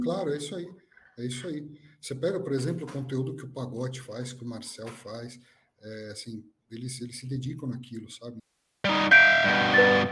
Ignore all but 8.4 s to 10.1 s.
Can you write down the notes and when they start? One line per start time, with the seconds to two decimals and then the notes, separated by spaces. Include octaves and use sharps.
8.85 G3 D#4
9.12 E5 F5 G6 D7
9.44 G2 B2
9.74 B4 A6